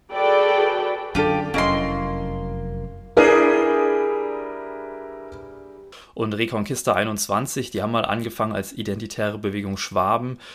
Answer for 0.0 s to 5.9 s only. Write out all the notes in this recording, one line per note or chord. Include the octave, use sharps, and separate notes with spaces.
F#4 G#4 A4 B4 D5 G5
F#2 D3 D4 F4 G4 A4
F1 F#2 A#3 C#4 E4 D#5 C6
G3 D4 E4 G#4 A#4 B4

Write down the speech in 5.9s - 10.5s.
Und Reconquista 21, die haben mal angefangen als identitäre Bewegung Schwaben